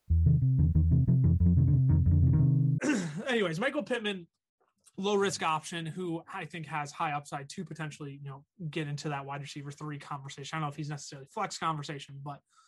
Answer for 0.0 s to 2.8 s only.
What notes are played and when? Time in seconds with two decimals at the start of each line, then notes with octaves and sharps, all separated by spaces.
0.10 E2
0.26 C3 D#3
0.42 C3
0.58 E2 D3
0.75 E2 D#3
0.91 C3 E3
1.07 C3 F3
1.24 F2 E3
1.40 F2
1.46 F3
1.57 C3 D#3
1.68 D3
1.73 C3
1.89 F2 D#3
2.06 F2
2.11 D3
2.22 C3 E3
2.33 D#3
2.39 C3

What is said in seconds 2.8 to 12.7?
anyways, Michael Pittman, low risk option, who I think has high upside to potentially, you know, get into that wide receiver three conversation. I don't know if he's necessarily flex conversation, but